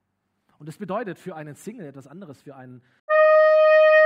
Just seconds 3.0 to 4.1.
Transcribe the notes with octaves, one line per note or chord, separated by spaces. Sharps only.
D#5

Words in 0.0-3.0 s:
Und das bedeutet für einen Single etwas anderes, für einen,